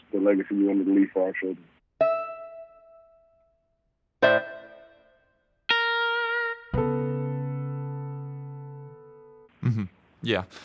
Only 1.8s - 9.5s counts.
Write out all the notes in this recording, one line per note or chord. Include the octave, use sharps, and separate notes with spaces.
E5
A2 C5 D5 E5
A#4
C#3 B3 A4